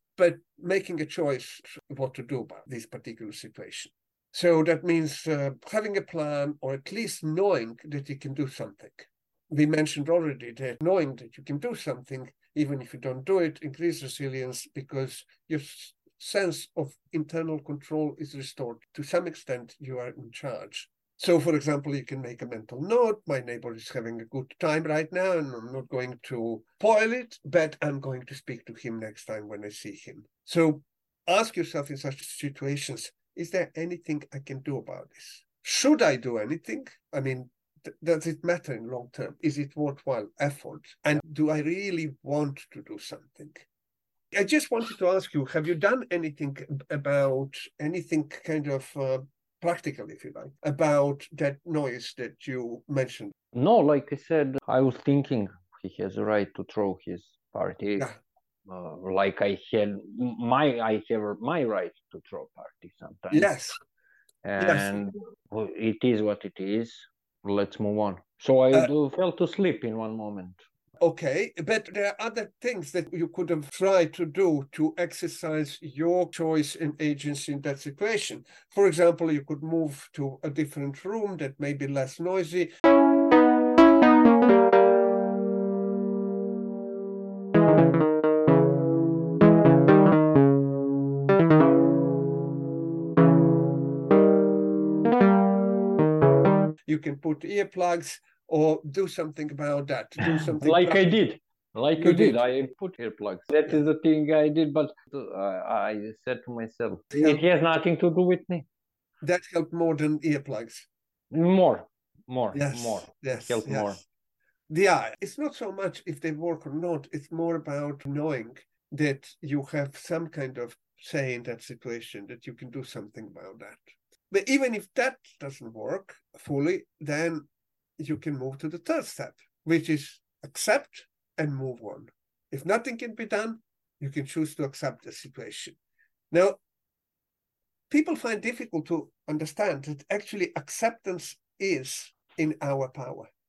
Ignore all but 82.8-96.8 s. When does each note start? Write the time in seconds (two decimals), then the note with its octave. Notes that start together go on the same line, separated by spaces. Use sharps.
82.84 C#4 E4
83.31 B3 D#4
83.78 C#4 E4
84.02 B3 D#4
84.25 A#3 C#4
84.42 B3
84.48 G3 A#3
84.73 G3 A#3
87.54 E3 G#3
87.68 D#3
87.77 C#3 E3
87.94 E3
88.00 D#3
88.24 D#3
88.47 C#3 E3
89.41 E3 G#3
89.65 C#3 E3
89.88 D#3 G3
90.06 E3
90.12 D#3
90.35 C#3
91.29 G3
91.39 E3
91.50 D#3
91.60 C#3 E3
93.17 C#3 E3
94.11 D#3 G3
95.05 A#3
95.12 B3
95.20 G3 A#3
95.99 D#3
96.22 C#3 E3
96.45 D#3 G3